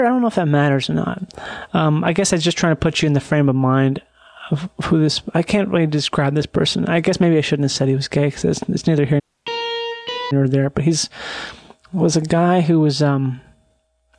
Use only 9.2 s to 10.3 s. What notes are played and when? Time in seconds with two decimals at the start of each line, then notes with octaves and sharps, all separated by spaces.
9.48 A#4
10.08 B4